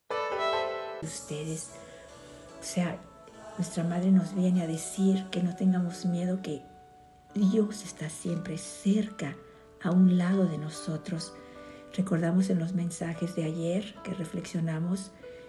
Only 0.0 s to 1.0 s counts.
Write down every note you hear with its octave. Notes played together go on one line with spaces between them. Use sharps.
A4 B4 D5
G4 B4
E5
A4 C5